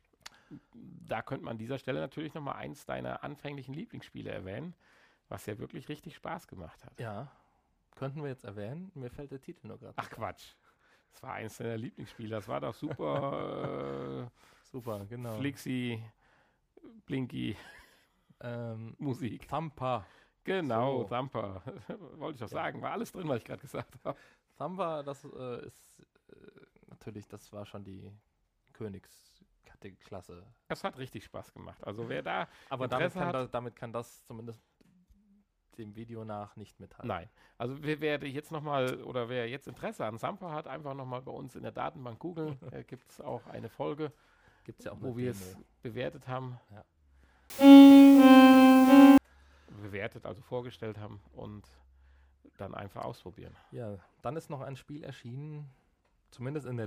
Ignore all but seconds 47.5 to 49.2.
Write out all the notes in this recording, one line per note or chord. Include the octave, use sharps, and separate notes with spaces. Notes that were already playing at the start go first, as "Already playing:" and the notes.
C#4
C4
C4 C#4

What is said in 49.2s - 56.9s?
Bewertet, also vorgestellt haben und dann einfach ausprobieren. Ja, dann ist noch ein Spiel erschienen, zumindest in der